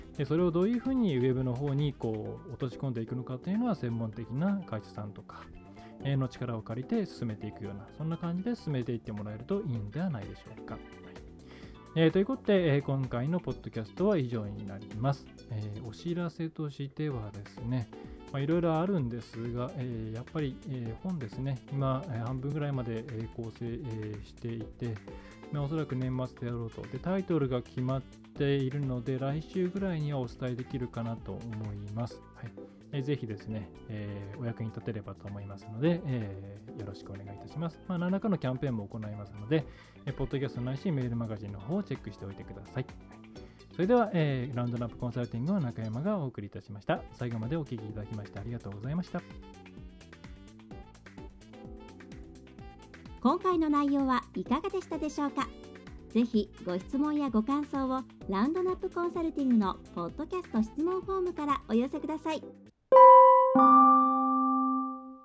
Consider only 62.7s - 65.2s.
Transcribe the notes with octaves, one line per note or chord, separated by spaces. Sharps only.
C5 B5
C4 D6